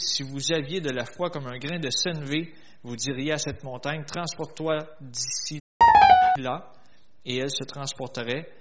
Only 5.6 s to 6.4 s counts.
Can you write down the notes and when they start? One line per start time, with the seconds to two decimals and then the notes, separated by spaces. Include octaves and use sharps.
5.81 A#5
5.88 A5
5.95 G#5
6.02 G5
6.10 F#5